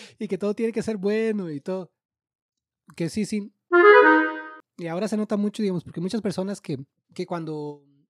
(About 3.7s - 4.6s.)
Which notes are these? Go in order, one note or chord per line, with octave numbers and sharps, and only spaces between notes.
F4
G#4
B4
D#4